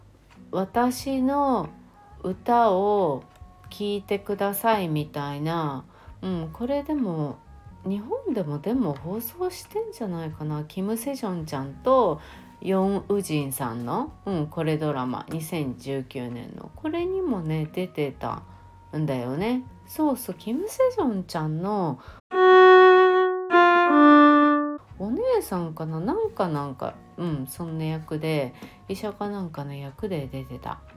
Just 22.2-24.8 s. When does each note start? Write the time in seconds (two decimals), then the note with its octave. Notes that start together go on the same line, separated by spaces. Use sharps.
22.36 F#4
23.52 F4
23.91 D4